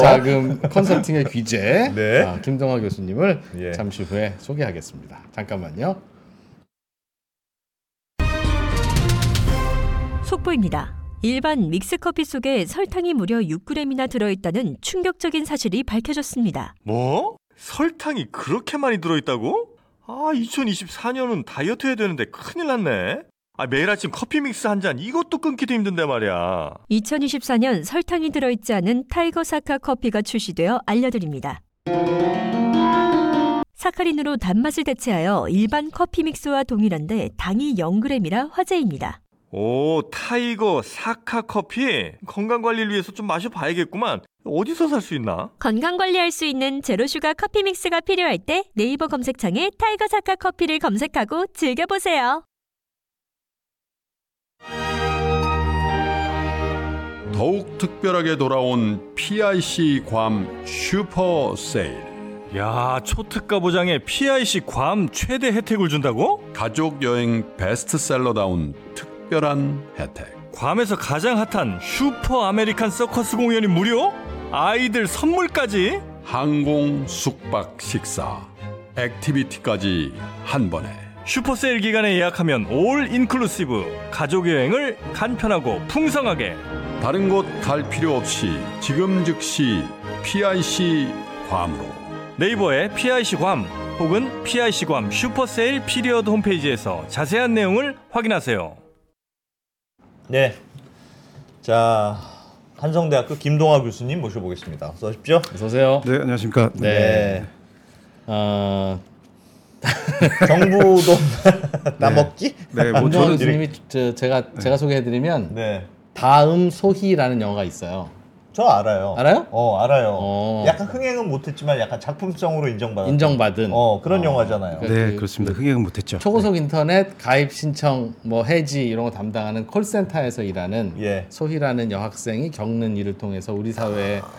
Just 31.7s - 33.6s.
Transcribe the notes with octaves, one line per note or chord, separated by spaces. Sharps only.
F3
E3
F3
F#3
A3
A#3
E4
F4
D#4
D4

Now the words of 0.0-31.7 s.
자금 컨설팅의 귀재 네. 아, 김동하 교수님을 예. 잠시 후에 소개하겠습니다. 잠깐만요. 속보입니다. 일반 믹스커피 속에 설탕이 무려 6g이나 들어있다는 충격적인 사실이 밝혀졌습니다. 뭐? 설탕이 그렇게 많이 들어있다고? 아, 2024년은 다이어트 해야 되는데 큰일 났네. 아, 매일 아침 커피 믹스 한 잔 이것도 끊기도 힘든데 말이야. 2024년 설탕이 들어있지 않은 타이거 사카 커피가 출시되어 알려드립니다.